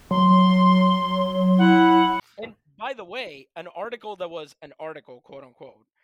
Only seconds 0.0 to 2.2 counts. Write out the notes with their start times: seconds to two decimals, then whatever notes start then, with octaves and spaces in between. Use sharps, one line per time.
0.11 F#3 C6
1.59 E4 F#5